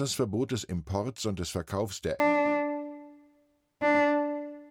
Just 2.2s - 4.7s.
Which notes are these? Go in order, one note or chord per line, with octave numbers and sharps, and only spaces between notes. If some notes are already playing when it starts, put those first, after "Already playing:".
Already playing: D4
D4